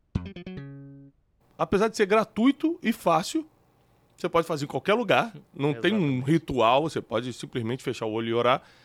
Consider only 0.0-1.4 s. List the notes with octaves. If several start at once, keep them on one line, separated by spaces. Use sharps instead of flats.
F2
G3
F3
F#3
C#3